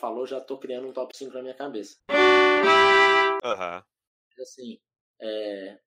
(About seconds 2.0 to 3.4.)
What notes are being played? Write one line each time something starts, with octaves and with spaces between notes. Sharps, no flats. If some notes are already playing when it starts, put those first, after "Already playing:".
D4 F#4
E4 G4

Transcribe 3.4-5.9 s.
Aham. Uhum. Assim, é,